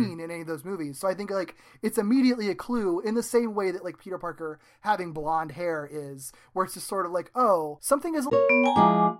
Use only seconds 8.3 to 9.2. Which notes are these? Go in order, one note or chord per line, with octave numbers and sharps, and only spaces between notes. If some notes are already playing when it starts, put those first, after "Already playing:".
A#4 C#5
B3
G5 G#5 A#5
F3 G#3 E4 G#5 D6